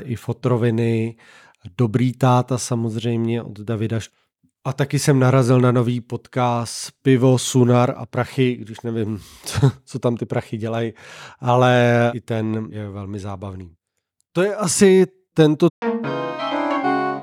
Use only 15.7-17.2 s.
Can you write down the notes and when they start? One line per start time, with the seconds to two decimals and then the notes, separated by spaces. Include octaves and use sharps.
15.82 A3 A#3
16.04 C#3 E3 D#4 F4 G6
16.39 C#4 E5 G5 C6
16.51 D4 E4 C5
16.71 C#5
16.83 C#3 G#3 F#4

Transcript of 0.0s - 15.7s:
i fotroviny, Dobrý táta samozřejmě od Davida a taky jsem narazil na nový podcast Pivo, Sunar a prachy, když nevím, co, co tam ty prachy dělají, ale i ten je velmi zábavný. To je asi tento